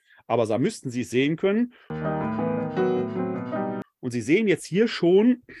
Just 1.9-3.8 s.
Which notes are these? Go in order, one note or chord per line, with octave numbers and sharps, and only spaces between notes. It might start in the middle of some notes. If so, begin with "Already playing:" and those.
Already playing: D#2
D#3 G3 D#4
A2
E3 B3
D#3
F#3 B3 F#4
A2
F#3 C4
B2
G3 D#4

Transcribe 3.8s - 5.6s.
Und Sie sehen jetzt hier schon